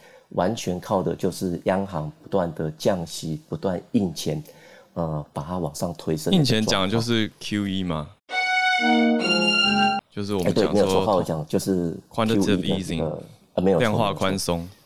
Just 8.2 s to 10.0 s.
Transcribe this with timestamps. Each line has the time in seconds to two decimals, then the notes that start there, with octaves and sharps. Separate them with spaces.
8.31 F#5
8.81 A#3 D#4
9.21 F3 F#3 G#3 F6
9.64 F#1 G#3 G5